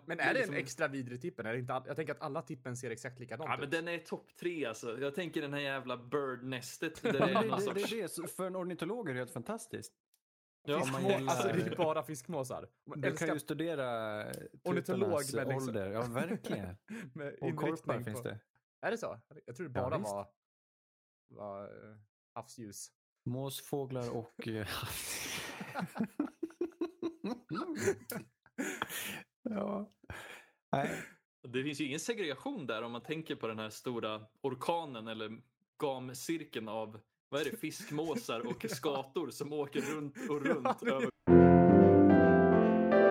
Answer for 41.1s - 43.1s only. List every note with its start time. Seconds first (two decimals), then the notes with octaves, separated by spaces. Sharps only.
41.27 F2 C3 F3 C4 F4 B4
41.68 G2 F3 B3 D4 F4
42.10 F2 F3 B3 E4 G4
42.51 F3 A3 C4
42.92 B3 E4 G4 D5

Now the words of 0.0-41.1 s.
Men är det en liksom- extra vidrig tippen? Är det inte all... Jag tänker att alla tippen ser exakt likadant Ja, ut. men den är topp tre alltså. Jag tänker den här jävla birdnestet. Där det Ja, är det, det, sorts... det, det. Så För en ornitolog är det helt fantastiskt. Ja, man gillar- alltså det är bara fiskmåsar. Man Du älskar kan ju studera Ornitolog med liksom- ålder. Ja, verkligen. med Och korpar inriktning finns på... det. Är det så? Jag tror det Ja, bara visst. var, var uh, havsljus. Måsfåglar och... ja. Nej. Det finns ju ingen segregation där om man tänker på den här stora orkanen eller gamcirkeln av vad är det, fiskmåsar och skator som åker runt och runt Ja, över